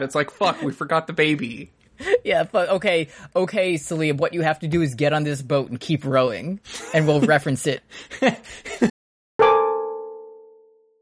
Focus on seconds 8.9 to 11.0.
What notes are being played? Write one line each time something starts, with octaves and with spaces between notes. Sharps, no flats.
A4 A#4 C5 G#5 D6